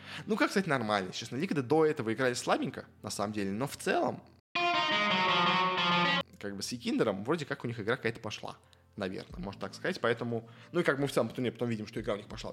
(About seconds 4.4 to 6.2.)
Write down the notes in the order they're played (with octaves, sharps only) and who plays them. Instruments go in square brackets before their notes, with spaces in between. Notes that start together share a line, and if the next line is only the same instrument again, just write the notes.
[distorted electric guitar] F4
D#4
G#3
F#3
F3
F#3
F3
F3
C#4